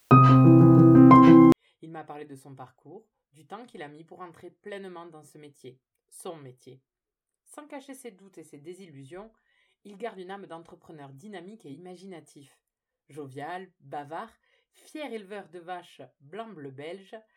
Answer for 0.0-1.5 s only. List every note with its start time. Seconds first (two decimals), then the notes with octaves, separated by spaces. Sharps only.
0.11 C3 D#6
0.29 C4
0.44 E3
0.61 E3
0.77 E3
0.95 C4
1.11 E3 C6
1.27 E3